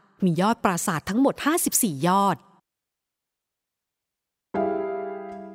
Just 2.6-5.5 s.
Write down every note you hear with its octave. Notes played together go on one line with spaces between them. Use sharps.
G3 E4 G#4 E5 F5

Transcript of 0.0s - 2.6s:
มียอดปราสาททั้งหมด 54 ยอด